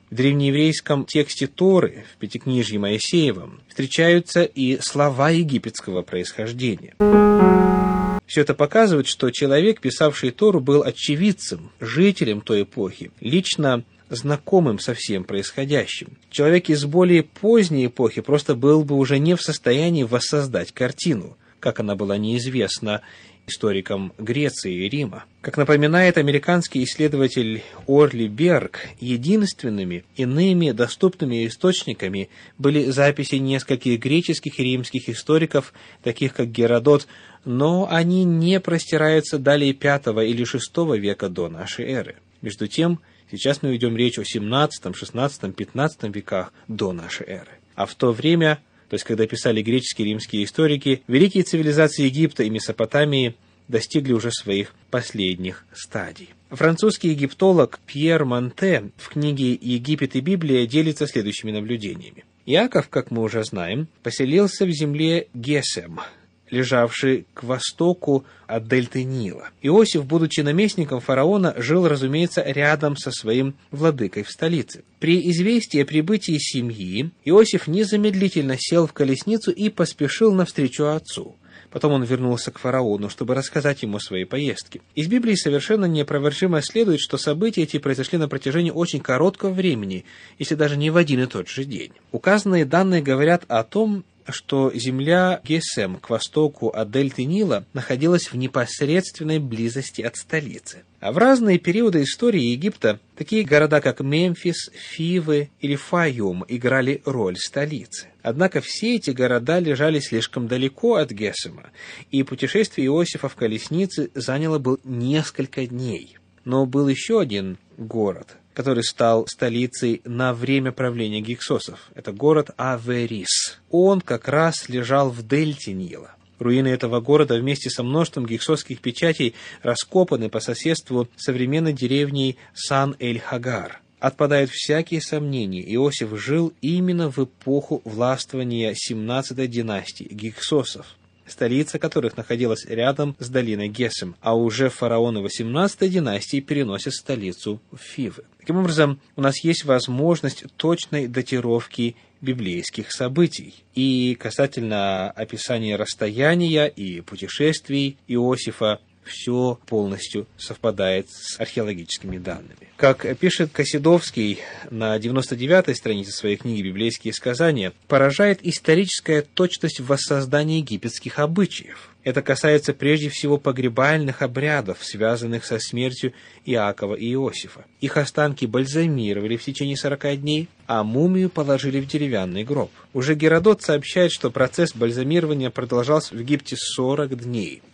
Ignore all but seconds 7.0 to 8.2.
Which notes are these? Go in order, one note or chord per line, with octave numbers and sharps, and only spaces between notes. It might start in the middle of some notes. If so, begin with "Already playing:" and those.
Already playing: G#3
G#3
F#3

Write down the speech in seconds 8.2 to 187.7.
Все это показывает, что человек, писавший Тору, был очевидцем, жителем той эпохи, лично знакомым со всем происходящим. Человек из более поздней эпохи просто был бы уже не в состоянии воссоздать картину, как она была неизвестна историкам Греции и Рима. Как напоминает американский исследователь Орли Берг, единственными иными доступными источниками были записи нескольких греческих и римских историков, таких как Геродот, но они не простираются далее V или VI века до нашей эры. Между тем, сейчас мы ведем речь о XVII, XVI, XV веках до нашей эры. А в то время то есть когда писали греческие и римские историки, великие цивилизации Египта и Месопотамии достигли уже своих последних стадий. Французский египтолог Пьер Монте в книге «Египет и Библия» делится следующими наблюдениями. Иаков, как мы уже знаем, поселился в земле Гесем, лежавший к востоку от дельты Нила. Иосиф, будучи наместником фараона, жил, разумеется, рядом со своим владыкой в столице. При известии о прибытии семьи Иосиф незамедлительно сел в колесницу и поспешил навстречу отцу– Потом он вернулся к фараону, чтобы рассказать ему о своей поездке. Из Библии совершенно неопровержимо следует, что события эти произошли на протяжении очень короткого времени, если даже не в один и тот же день. Указанные данные говорят о том, что земля Гесем к востоку от дельты Нила находилась в непосредственной близости от столицы. А в разные периоды истории Египта такие города, как Мемфис, Фивы или Файюм, играли роль столицы. Однако все эти города лежали слишком далеко от Гесема, и путешествие Иосифа в колеснице заняло бы несколько дней. Но был еще один город– который стал столицей на время правления гиксосов. Это город Аверис. Он как раз лежал в дельте Нила. Руины этого города вместе со множеством гиксосских печатей раскопаны по соседству современной деревней Сан-эль-Хагар. Отпадают всякие сомнения, Иосиф жил именно в эпоху властвования 17-й династии гиксосов столица которых находилась рядом с долиной Гесем, а уже фараоны 18 династии переносят столицу в Фивы. Таким образом, у нас есть возможность точной датировки библейских событий. И касательно описания расстояния и путешествий Иосифа, все полностью совпадает с археологическими данными. Как пишет Косидовский на 99-й странице своей книги «Библейские сказания», поражает историческая точность в воссоздании египетских обычаев. Это касается прежде всего погребальных обрядов, связанных со смертью Иакова и Иосифа. Их останки бальзамировали в течение 40 дней, а мумию положили в деревянный гроб. Уже Геродот сообщает, что процесс бальзамирования продолжался в Египте 40 дней.